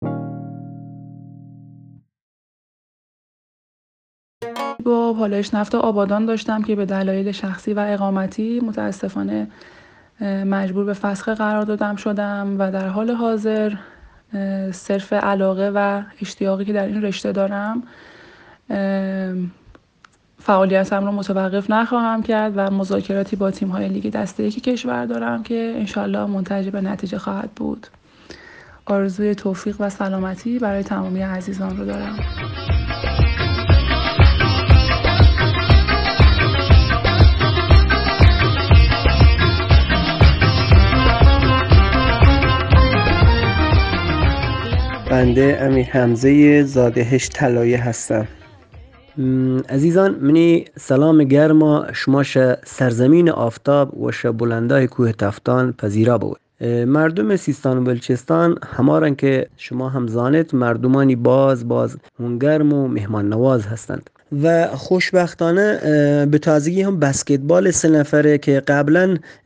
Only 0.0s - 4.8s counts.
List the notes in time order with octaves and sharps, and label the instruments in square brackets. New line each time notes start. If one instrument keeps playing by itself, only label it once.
[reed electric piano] A#2 D#3 G3 C#4 F5
[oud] A#3
[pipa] G3 C#4